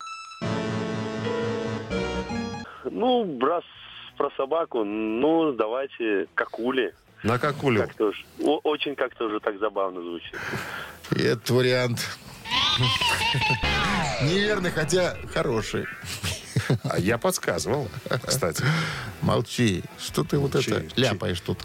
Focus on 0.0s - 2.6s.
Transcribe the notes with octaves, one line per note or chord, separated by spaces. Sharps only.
E6
A2 C#3 F3 A3 D5
A#4 B4
B1 F#3 A#4 D5
C#2 G2 A#3 G#5